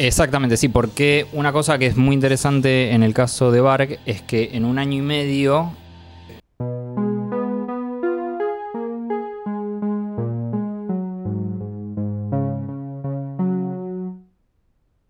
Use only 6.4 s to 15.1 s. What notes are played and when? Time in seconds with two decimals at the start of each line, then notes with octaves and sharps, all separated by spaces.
6.60 B2
6.97 G#3
7.32 B3
7.68 B3
8.03 F4
8.40 G#4
8.74 A#3
9.10 G#4
9.46 G#3
9.82 G#3
10.18 A#2
10.53 G#3
10.89 F#3
11.25 G#2
11.60 G#2
11.97 G#2
12.32 C#3
12.68 C#3
13.04 C#3
13.39 F#3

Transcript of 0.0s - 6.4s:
Exactamente, sí, porque una cosa que es muy interesante en el caso de Bark es que en un año y medio,